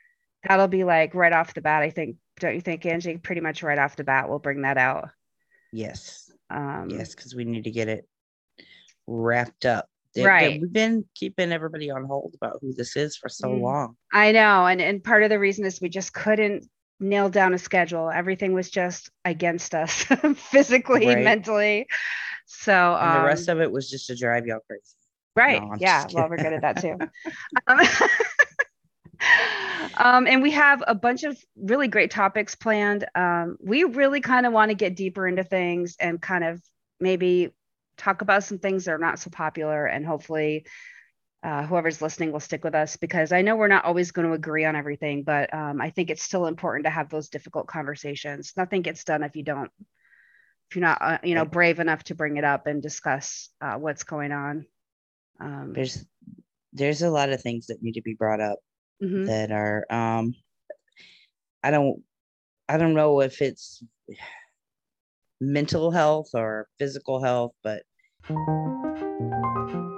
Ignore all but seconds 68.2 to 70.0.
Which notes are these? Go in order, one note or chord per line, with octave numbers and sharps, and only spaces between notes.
D#3
A#5
D#3 G5
C4
D#4
G4
A#2
G5
A#3
C6
G4 D#6
F3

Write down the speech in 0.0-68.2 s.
that'll be like right off the bat i think don't you think, Angie? Pretty much right off the bat, we'll bring that out. Yes. Um, yes, because we need to get it wrapped up. They, right. We've been keeping everybody on hold about who this is for so mm. long. I know. And, and part of the reason is we just couldn't nail down a schedule. Everything was just against us physically, right. mentally. So and the rest um, of it was just to drive y'all crazy. Right. No, yeah. Well, we're good at that too. um, um, and we have a bunch of really great topics planned. Um, we really kind of want to get deeper into things and kind of maybe talk about some things that are not so popular. And hopefully, uh, whoever's listening will stick with us because I know we're not always going to agree on everything, but um, I think it's still important to have those difficult conversations. Nothing gets done if you don't, if you're not, uh, you know, brave enough to bring it up and discuss uh, what's going on. Um, there's there's a lot of things that need to be brought up mm-hmm. that are um I don't I don't know if it's mental health or physical health, but